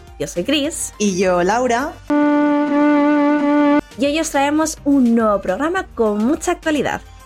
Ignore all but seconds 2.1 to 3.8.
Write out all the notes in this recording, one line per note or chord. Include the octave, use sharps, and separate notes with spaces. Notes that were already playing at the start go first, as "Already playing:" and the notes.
Already playing: D4
D4
D4